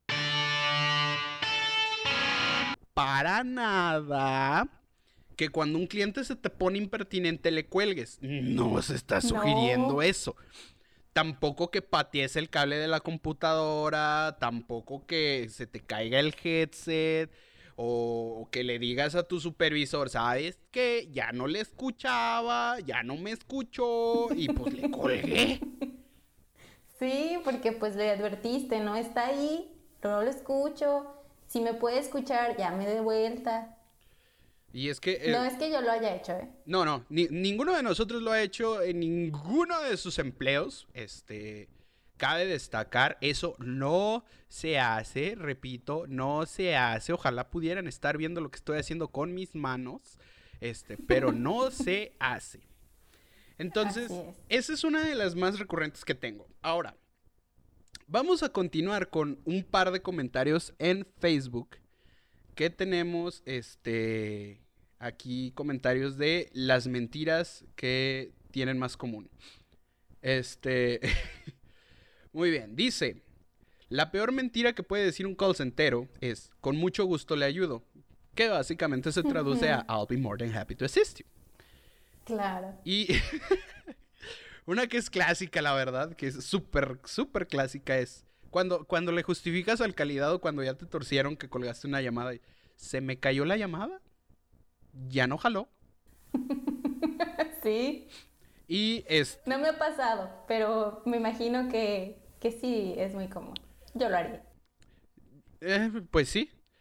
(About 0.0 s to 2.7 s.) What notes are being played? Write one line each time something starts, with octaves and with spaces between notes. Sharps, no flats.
A4 D5
A4
B3 C#4